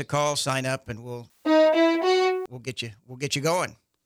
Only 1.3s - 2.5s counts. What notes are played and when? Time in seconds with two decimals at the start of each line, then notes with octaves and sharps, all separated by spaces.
1.46 D#4
1.75 E4
2.04 F#4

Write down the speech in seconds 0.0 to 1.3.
call, sign up, and we'll